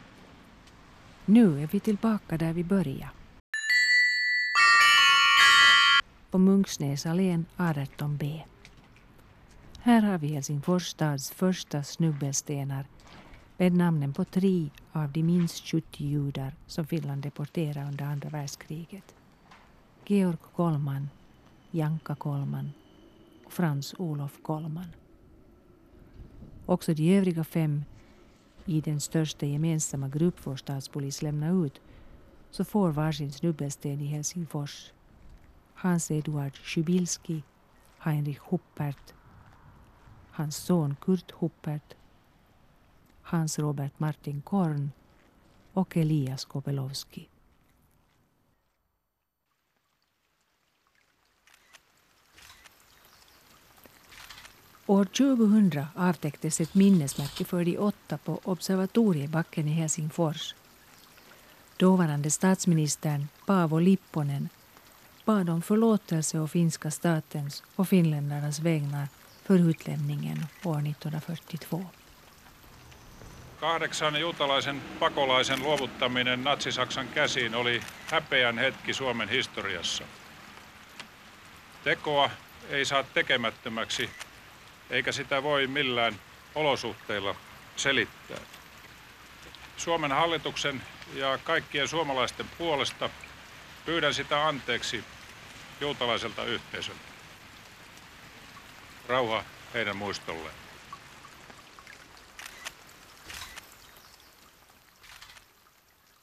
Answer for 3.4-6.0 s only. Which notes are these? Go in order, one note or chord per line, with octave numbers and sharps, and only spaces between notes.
A6
B6
D6 F6 A#6 C#7
A6 D7 F#7
C#6
F6 G#6 A6 B6 C7 G7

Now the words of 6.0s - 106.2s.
på Munksnäs allén 18b. Här har vi Helsingfors stads första snubbelstenar med namnen på tre av de minst 70 judar som Finland deporterade under andra världskriget. Georg Kolman, Janka Kolman och Frans Olof Kolman. Också de övriga fem i den största gemensamma grupp vår stadspolis lämnar ut så får varsin snubbelsten i Helsingfors. Hans Eduard Szybilski, Heinrich Huppert, hans son Kurt Huppert, Hans Robert Martin Korn och Elias Kopelowski. År 2000 avtäcktes ett minnesmärke för de åtta på Observatoriebacken i Helsingfors. Dåvarande statsministern Paavo Lipponen bad om förlåtelse å finska statens och finländarnas vägnar för utlämningen år 1942. Kahdeksan juutalaisen pakolaisen luovuttaminen Natsi-Saksan käsiin oli häpeän hetki Suomen historiassa. Tekoa ei saa tekemättömäksi, eikä sitä voi millään olosuhteilla selittää. Suomen hallituksen ja kaikkien suomalaisten puolesta pyydän sitä anteeksi juutalaiselta yhteisöltä. Rauha heidän muistolleen.